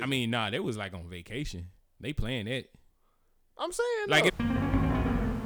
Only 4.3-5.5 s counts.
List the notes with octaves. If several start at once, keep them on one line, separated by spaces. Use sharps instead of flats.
G1 A#3
G1 C4
C#4
G#1 C#4
C4
G#1 B3
F1 A#3
A3